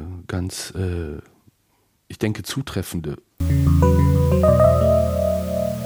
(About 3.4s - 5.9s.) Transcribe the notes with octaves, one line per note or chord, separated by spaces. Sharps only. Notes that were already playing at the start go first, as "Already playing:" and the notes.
Already playing: E2 C#4
C#3
E2
F#3 B4
C#3
E2
F#3 C5
D#5
B2 D5
D#5
E2 E5
A3